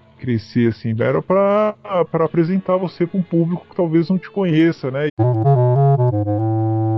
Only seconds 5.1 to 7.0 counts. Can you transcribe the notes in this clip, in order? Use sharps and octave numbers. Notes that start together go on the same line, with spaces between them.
A2
B2
A2
C#3
B2
C#3
B2
G#2
G#2
A2